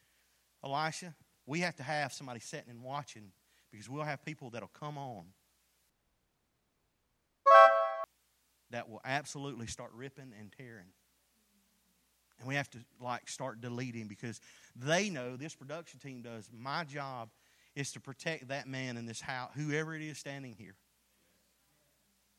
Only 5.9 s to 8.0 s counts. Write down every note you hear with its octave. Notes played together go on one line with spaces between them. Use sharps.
C#5 E5 G5